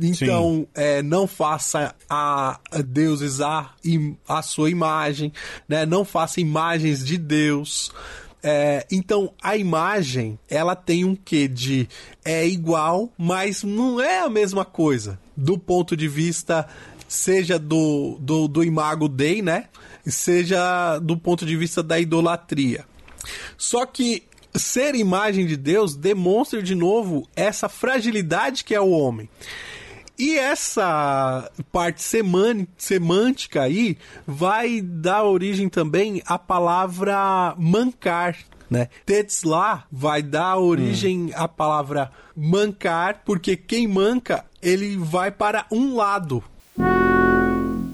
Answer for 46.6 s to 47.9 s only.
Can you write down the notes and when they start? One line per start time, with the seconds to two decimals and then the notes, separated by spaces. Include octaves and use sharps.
46.78 F1 F#4